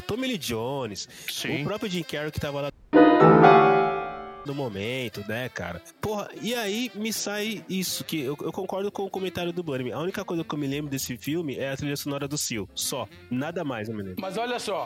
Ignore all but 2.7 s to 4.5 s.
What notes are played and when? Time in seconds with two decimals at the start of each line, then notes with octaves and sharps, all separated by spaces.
2.93 D#4 F4 B4 D#5
3.20 D2 E3 G4 A4 E6
3.42 G4 C#5 D5 F5 F#5 G#5